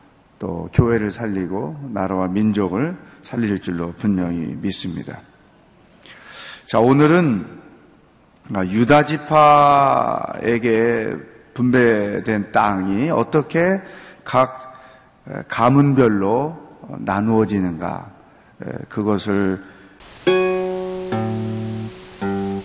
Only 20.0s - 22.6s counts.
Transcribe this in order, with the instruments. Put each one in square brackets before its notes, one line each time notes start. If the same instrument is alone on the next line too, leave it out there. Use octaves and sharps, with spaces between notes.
[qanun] F#3 G#5
[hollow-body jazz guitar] A2
G2